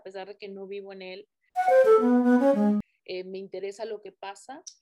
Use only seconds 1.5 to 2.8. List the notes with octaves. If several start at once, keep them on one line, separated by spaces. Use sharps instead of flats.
F#5
C5
A4
B3
B3
C#4
G#3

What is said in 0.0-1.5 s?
pesar de que no vivo en él.